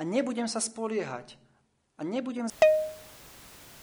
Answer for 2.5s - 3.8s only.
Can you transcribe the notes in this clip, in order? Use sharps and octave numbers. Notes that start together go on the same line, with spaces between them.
D#5